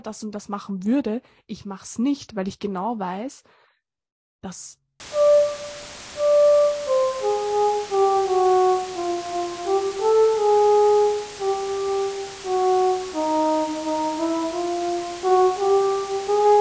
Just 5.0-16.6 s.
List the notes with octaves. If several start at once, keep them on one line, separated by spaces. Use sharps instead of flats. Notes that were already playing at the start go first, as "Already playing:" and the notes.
D5
D5
C5
G#4
G4
F#4
F4
F4
G4
A4
G#4
G4
F#4
D#4
D#4
E4
F4
F#4
G4
G#4